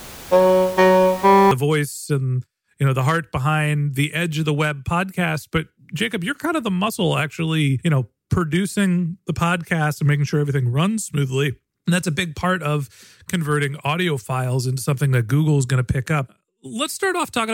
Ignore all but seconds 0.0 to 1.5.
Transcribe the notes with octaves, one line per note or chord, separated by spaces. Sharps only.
F#3
F#3
G3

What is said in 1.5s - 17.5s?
the voice and you know the heart behind the Edge of the Web podcast, but Jacob, you're kind of the muscle actually, you know, producing the podcast and making sure everything runs smoothly. And that's a big part of converting audio files into something that Google is going to pick up. Let's start off talking